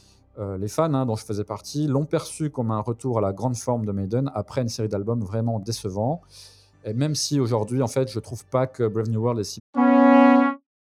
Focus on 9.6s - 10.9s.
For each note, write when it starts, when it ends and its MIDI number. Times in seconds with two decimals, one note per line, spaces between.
9.77 10.48 59
9.77 10.50 61